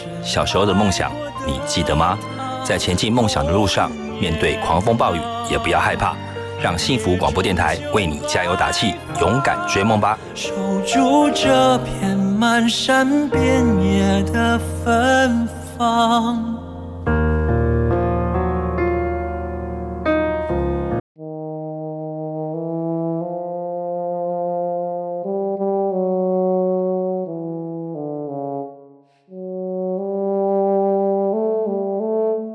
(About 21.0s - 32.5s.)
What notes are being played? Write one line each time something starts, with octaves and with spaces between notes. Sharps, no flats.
D#3
E3
F3
G3
G3
F#3
E3
D3
C#3
F#3
G3
A3
G3
A3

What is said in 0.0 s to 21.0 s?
小时候的梦想，你记得吗？在前进梦想的路上，面对狂风暴雨，也不要害怕，让幸福广播电台为你加油打气，勇敢追梦吧！守住这片漫山遍野的芬芳。